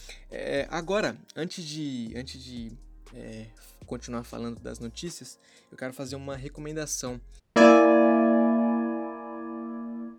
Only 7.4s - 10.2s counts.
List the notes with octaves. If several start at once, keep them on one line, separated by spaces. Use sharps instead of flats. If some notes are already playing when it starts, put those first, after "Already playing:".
A#3 E4 D5 G#5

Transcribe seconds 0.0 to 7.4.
É, agora, antes de, antes de é, continuar falando das notícias, eu quero fazer uma recomendação.